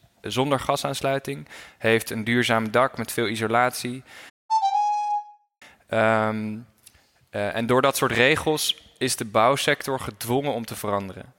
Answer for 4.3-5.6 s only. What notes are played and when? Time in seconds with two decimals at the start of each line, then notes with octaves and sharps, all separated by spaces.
4.50 A5
4.62 G5
4.73 G#5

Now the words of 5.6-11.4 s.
Um, en door dat soort regels is de bouwsector gedwongen om te veranderen.